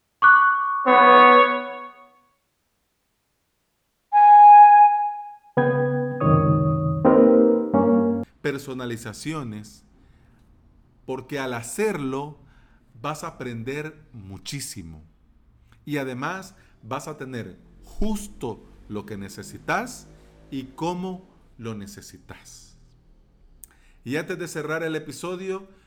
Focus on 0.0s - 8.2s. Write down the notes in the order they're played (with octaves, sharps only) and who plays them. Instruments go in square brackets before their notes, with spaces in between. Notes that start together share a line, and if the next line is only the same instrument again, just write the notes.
[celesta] C#6 D6 F#6
[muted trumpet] B3 [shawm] C#5
[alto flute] G#5
[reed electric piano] C#3 B3 B4 G5 G#6
C#2 F#2 C3 D#3 C#5 D#6
A#3 C4 D#4 G4 A#4 B4
G2 A#3 C#4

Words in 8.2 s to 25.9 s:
personalizaciones, porque al hacerlo vas a aprender muchísimo. Y además vas a tener justo lo que necesitas y cómo lo necesitas. Y antes de cerrar el episodio,